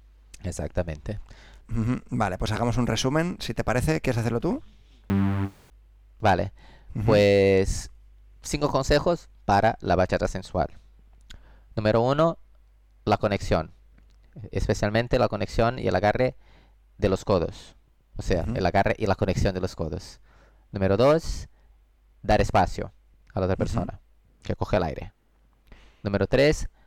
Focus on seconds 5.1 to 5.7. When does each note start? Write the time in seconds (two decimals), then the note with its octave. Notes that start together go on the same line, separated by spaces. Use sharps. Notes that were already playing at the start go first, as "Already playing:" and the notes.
Already playing: G2